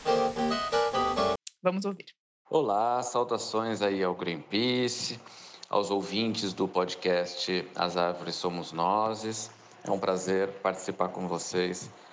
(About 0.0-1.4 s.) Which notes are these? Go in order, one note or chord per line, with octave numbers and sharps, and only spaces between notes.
D3 D#3 A#3 G4 C5
D#2 G4
D#5 E5 F#5 C6 D#6
D4 A#4 B4 D5 G#5
D2 B2 G4 B5 D#6
F#2 G3 A3 C#4 D4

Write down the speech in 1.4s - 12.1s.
Vamos ouvir. Olá, saudações aí ao Greenpeace, aos ouvintes do podcast As Árvores Somos Nozes. É um prazer participar com vocês